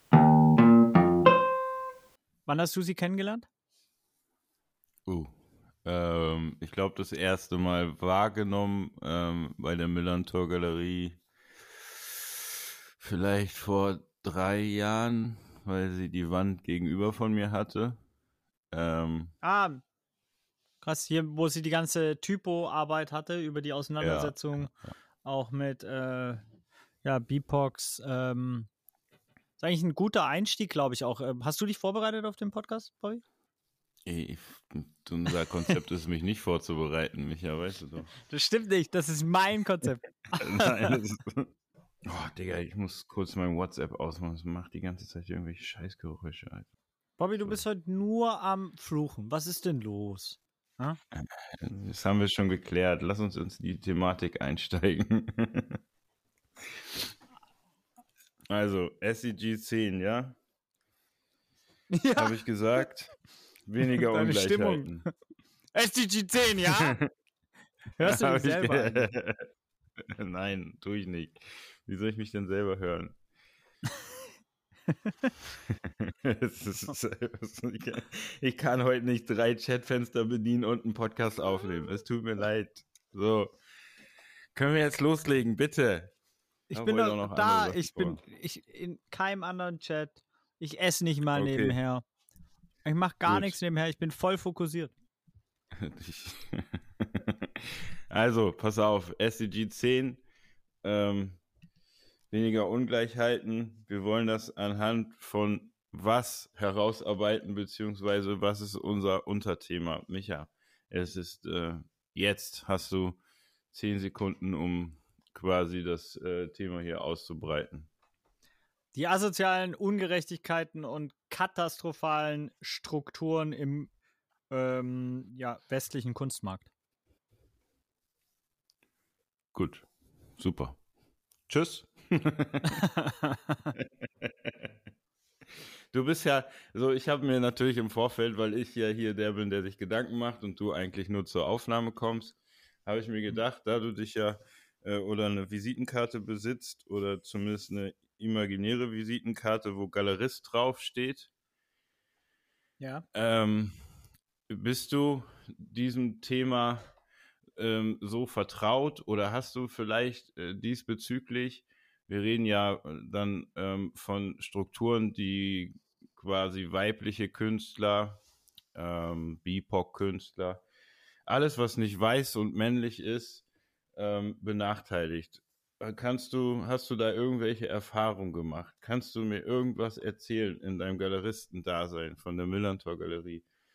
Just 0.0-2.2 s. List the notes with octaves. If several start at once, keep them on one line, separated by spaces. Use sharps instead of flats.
D#2
A#2
F2
C5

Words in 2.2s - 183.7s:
wann hast du sie kennengelernt? Uh, ähm, ich glaube, das erste Mal wahrgenommen ähm, bei der Millantor Galerie vielleicht vor drei Jahren, weil sie die Wand gegenüber von mir hatte. Ähm, ah, krass, hier, wo sie die ganze Typo-Arbeit hatte über die Auseinandersetzung ja, ja. auch mit äh, ja, BIPOX. Ähm, ist eigentlich ein guter Einstieg, glaube ich auch. Ähm, hast du dich vorbereitet auf den Podcast, Bobby? Ich, unser Konzept ist, mich nicht vorzubereiten, Micha, weißt du doch. Das stimmt nicht, das ist mein Konzept. Nein, das ist, Oh, Digga, ich muss kurz mein WhatsApp ausmachen. Das macht die ganze Zeit irgendwelche Scheißgeräusche, Alter. Bobby, du bist heute nur am Fluchen. Was ist denn los? Ha? Das haben wir schon geklärt. Lass uns uns die Thematik einsteigen. also, SEG 10, ja? Ja. Habe ich gesagt. Weniger Deine Ungleichheiten. Stimmung. SDG 10, ja? Hörst du dich selber an? Nein, tue ich nicht. Wie soll ich mich denn selber hören? ich kann heute nicht drei Chatfenster bedienen und einen Podcast aufnehmen. Es tut mir leid. So. Können wir jetzt loslegen, bitte? Ich bin doch da. Ich bin ich, in keinem anderen Chat. Ich esse nicht mal okay. nebenher. Ich mache gar Gut. nichts nebenher. Ich bin voll fokussiert. also, pass auf. SDG 10. Ähm, weniger Ungleichheiten. Wir wollen das anhand von was herausarbeiten, beziehungsweise was ist unser Unterthema. Micha, es ist äh, jetzt hast du zehn Sekunden, um quasi das äh, Thema hier auszubreiten. Die asozialen Ungerechtigkeiten und katastrophalen Strukturen im ähm, ja, westlichen Kunstmarkt. Gut, super. Tschüss. du bist ja, so ich habe mir natürlich im Vorfeld, weil ich ja hier der bin, der sich Gedanken macht und du eigentlich nur zur Aufnahme kommst, habe ich mir gedacht, da du dich ja äh, oder eine Visitenkarte besitzt oder zumindest eine imaginäre Visitenkarte, wo Galerist draufsteht. Ja. Ähm, bist du diesem Thema ähm, so vertraut oder hast du vielleicht äh, diesbezüglich, wir reden ja dann ähm, von Strukturen, die quasi weibliche Künstler, ähm, BIPOC-Künstler, alles, was nicht weiß und männlich ist, ähm, benachteiligt. Äh, kannst du, hast du da irgendwelche Erfahrungen gemacht? Kannst du mir irgendwas erzählen in deinem Galeristendasein von der Millantor Galerie,